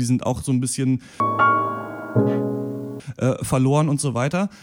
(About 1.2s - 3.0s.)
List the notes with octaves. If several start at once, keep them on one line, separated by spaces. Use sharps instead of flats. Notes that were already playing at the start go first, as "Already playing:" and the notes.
Already playing: A2 B3 D4 C#6
C#6 F6
B2 G#3 C#4